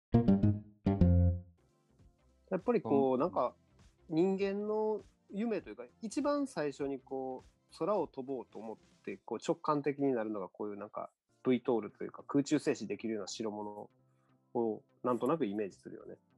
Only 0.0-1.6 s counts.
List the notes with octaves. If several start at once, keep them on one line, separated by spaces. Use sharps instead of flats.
A#2 A#3
G2 G3
G#2 G#3
G2 G3
F2 F3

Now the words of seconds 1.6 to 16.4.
やっぱりこう、なんか人間の夢というか、一番最初にこう、空を飛ぼうと思って、こう直感的になるのがこういうなんか V トールというか空中静止できるような代物 をなんとなくイメージするよね。